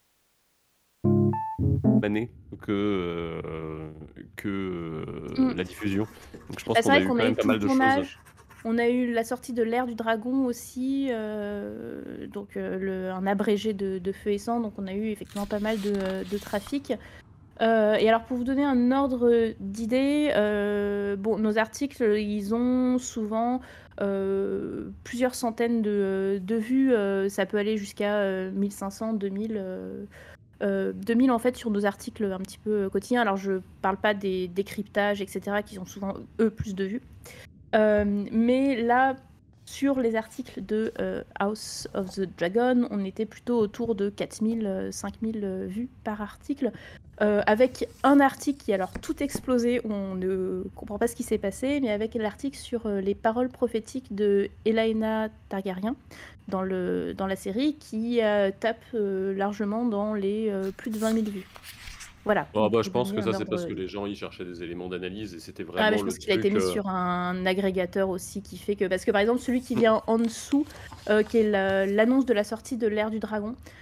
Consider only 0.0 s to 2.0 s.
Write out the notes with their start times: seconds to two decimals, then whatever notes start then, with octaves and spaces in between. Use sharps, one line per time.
1.04 G#2 C#3 G#3 F4
1.33 A5
1.59 F2 G#2 C#3
1.84 B2 G#3 A3 C4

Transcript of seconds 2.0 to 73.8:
année que, euh, que euh, Mm. la diffusion. Donc je pense Bah, qu'on a eu qu'on quand a même pas mal de choses. On a eu la sortie de l'ère du dragon aussi, euh, donc euh, un abrégé de, feu et sang, donc on a eu effectivement pas mal de, trafic. Euh, et alors pour vous donner un ordre d'idée, nos articles, ils ont souvent plusieurs centaines de, vues, ça peut aller jusqu'à euh, 1500, 2000. euh, euh, 2000 en fait sur nos articles un petit peu quotidiens. Alors je parle pas des décryptages, etc., qui ont souvent eux plus de vues. Euh, mais là, sur les articles de euh, House of the Dragon, on était plutôt autour de 4000, euh, 5000 euh, vues par article, avec un article qui alors tout explosé, on ne comprend pas ce qui s'est passé, mais avec l'article sur les paroles prophétiques de Elaena Targaryen dans, le, dans la série, qui tape largement dans les plus de 20 000 vues. Voilà. Ah bah, je pense que ça, c'est parce que les gens ils cherchaient des éléments d'analyse et c'était vraiment ah, mais je pense qu'il a été mis euh, sur un agrégateur aussi qui fait que. Parce que par exemple, celui qui vient en dessous, euh, qui est la- l'annonce de la sortie de l'ère du dragon,